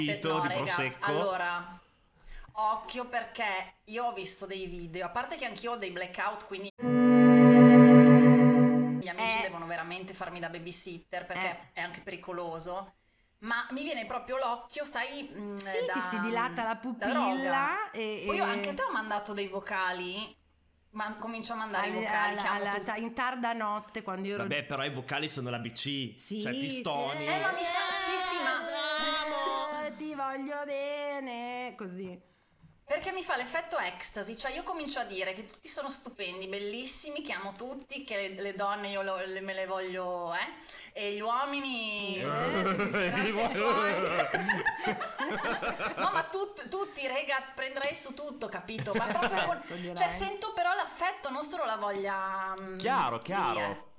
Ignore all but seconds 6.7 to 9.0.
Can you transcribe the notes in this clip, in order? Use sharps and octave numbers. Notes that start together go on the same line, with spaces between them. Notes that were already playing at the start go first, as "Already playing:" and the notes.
D3 B3